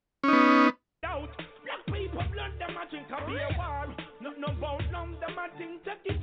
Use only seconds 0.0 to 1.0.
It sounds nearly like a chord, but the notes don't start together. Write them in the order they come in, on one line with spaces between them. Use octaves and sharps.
C#4 D#4 B3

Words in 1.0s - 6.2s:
out. Black people blood them a drink, I be a war, not no about love them a think, check it